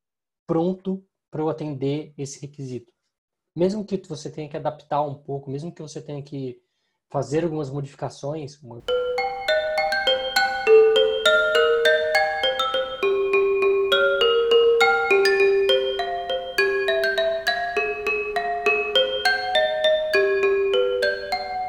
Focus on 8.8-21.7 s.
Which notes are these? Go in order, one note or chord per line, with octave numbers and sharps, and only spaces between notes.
B4
G5
D#5 F#6
G5
G6
C5
G5 F#6
A4
C5
D#5 F6
A#4 F#6
D#5 G6
G5 G#6
C5
E6
C5
G4
G4
G4
C#5 F6
A#4
A#4
G5 F6
G4
A6
G4
C5
F5
C5
G4 G#6
E5
G6
E5
F5 G#6
G#4
G#4
F5
G#4
C5
F#5 G6
D#5
D#5
G4 G#6
G4
B4
D5 G6
F#5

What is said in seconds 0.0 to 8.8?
pronto para eu atender esse requisito. Mesmo que você tenha que adaptar um pouco, mesmo que você tenha que fazer algumas modificações,